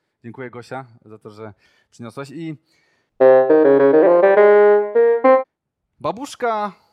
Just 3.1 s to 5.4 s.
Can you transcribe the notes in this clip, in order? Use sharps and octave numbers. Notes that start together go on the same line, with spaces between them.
C3
D#3
C#3
C#3
D#3
G3
F3
G3
G#3
A#3
C4